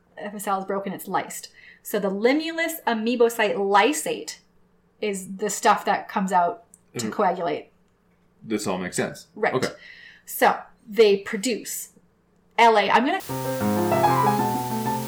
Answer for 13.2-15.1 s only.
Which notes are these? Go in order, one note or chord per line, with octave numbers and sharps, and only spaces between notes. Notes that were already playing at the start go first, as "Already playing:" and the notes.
C3
C4
G#2
F3
C3 E5
G#5
C3 C6
B5
G#3 G#5
B2 A5
B2
A3
C3 A5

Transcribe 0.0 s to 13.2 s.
if a cell is broken, it's lysed. So the limulus amoebocyte lysate is the stuff that comes out to Mm. coagulate. This all makes sense. Right. Okay. So they produce LA. I'm going